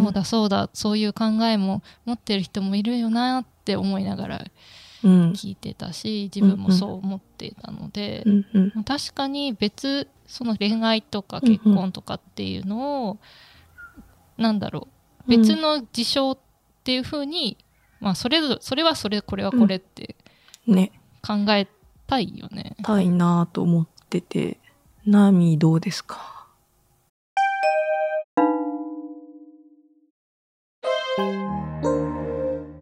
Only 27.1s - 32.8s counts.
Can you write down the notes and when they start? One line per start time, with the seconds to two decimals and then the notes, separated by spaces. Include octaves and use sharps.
27.37 G5
27.63 D#5
28.37 D4 D#4 B4 F5 B5
30.84 C5 D#5 E5
31.18 G3 G#5 C6
31.47 D#2
31.83 D4 A#4 C5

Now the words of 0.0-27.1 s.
そうだそうだそういう考えも持ってる人もいるよなって思いながらうん。聞いてたし自分もそう思っていたので、うんうん。まあ確かに別その恋愛とか結婚とかっていうのを、なんだろう別の事象っていうふうに、まあそれぞそれはそれこれはこれってね、考えたいよね。たいなと思ってて、ナーミーどうですか？